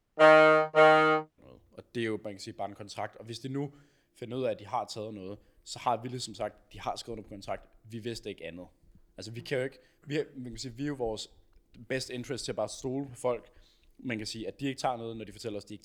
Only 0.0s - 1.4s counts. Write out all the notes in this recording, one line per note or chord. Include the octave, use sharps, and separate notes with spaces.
D#3
D#3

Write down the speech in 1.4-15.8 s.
noget. Og det er jo, man kan sige, bare en kontrakt. Og hvis de nu finder ud af, at de har taget noget, så har vi ligesom sagt, de har skrevet noget på kontrakt. Vi vidste ikke andet. Altså vi kan jo ikke, vi, er, man kan sige, vi er jo vores best interest til at bare stole på folk. Man kan sige, at de ikke tager noget, når de fortæller os, at de ikke